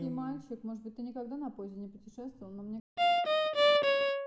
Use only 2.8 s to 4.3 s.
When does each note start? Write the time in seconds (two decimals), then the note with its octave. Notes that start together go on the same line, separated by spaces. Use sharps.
2.99 F5
3.27 D#5
3.55 D5
3.85 C#5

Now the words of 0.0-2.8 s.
хотим... мальчик, может быть, ты никогда на поезде не путешествовал, но мне